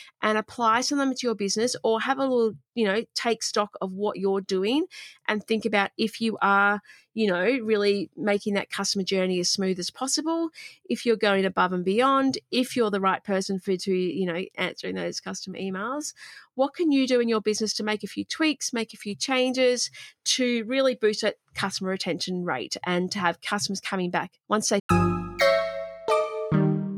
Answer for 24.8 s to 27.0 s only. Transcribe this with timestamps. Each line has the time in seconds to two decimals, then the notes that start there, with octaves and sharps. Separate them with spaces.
24.89 G1 F3 G#5 D#6 E6
25.39 C#5 E5 G6 A#6 C7 C#7
26.08 A4 D#5 D6
26.52 D#3 G3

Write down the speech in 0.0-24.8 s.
and apply some of them to your business, or have a little, you know, take stock of what you're doing, and think about if you are, you know, really making that customer journey as smooth as possible. If you're going above and beyond, if you're the right person for to, you know, answering those customer emails, what can you do in your business to make a few tweaks, make a few changes to really boost that customer retention rate and to have customers coming back once they